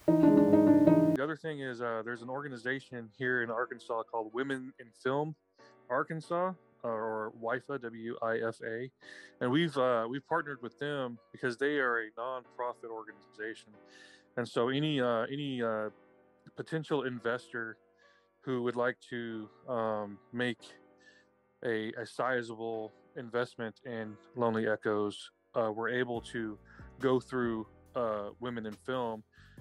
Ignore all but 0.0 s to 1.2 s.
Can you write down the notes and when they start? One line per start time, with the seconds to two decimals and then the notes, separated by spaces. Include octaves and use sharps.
0.08 E3 D#4
0.23 G#3 D4
0.37 D4
0.47 G#2
0.53 D#4
0.67 G#2 D4
0.86 E3 D#4